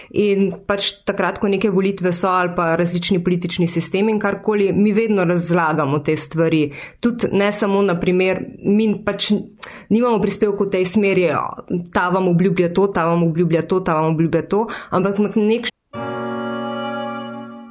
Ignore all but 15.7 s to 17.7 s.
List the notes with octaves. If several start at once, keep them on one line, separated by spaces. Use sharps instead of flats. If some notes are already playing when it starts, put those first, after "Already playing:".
B2 A#3 C#4 D5